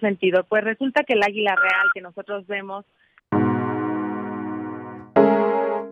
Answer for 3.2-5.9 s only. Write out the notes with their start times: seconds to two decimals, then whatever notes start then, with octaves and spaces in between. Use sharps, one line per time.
3.32 G#2 B2
5.16 G#3 A3 C#4 G#4 A#4 E5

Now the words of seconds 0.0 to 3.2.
sentido. Pues resulta que el águila real que nosotros vemos,